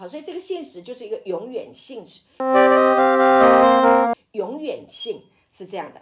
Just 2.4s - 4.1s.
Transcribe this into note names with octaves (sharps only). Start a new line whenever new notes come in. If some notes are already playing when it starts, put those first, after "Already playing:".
Already playing: C4
G4 D5
D5
D#5
C4 F5
F5
A#3 D#5
C5
A#3 A#4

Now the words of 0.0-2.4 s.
好，所以这个信实就是一个永远信实，